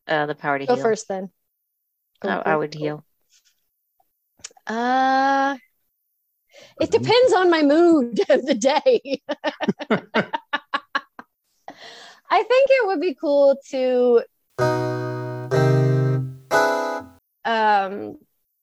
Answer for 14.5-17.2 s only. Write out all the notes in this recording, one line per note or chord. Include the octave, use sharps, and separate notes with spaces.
B2 D#4
C3 D#3 C4
C4 D4 E4 G#4 B4